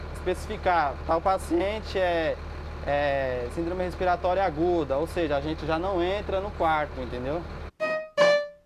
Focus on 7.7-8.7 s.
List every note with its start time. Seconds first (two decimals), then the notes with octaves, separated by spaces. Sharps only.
7.80 D#5
8.18 D5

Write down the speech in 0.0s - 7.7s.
especificar tal paciente é, é, síndrome respiratória aguda, ou seja, a gente já não entra no quarto, entendeu?